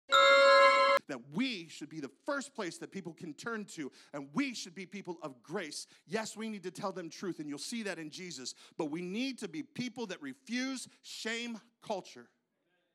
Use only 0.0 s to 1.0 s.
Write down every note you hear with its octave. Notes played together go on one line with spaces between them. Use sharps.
C#5 C6 E6 F6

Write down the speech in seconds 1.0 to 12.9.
that we should be the first place that people can turn to, and we should be people of grace. Yes, we need to tell them truth, and you'll see that in Jesus, but we need to be people that refuse shame culture.